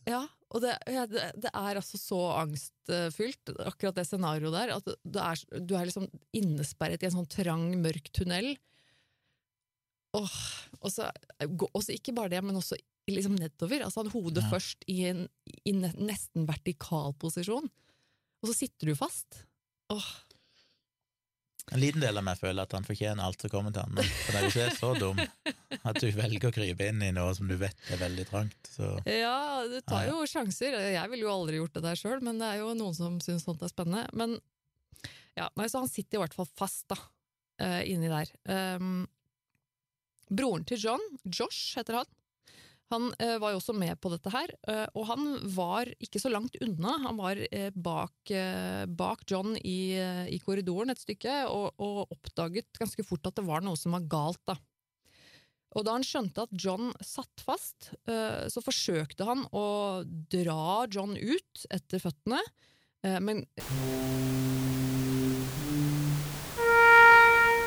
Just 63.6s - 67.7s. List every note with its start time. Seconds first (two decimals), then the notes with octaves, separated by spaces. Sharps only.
63.68 C3
65.56 D3
66.59 A#4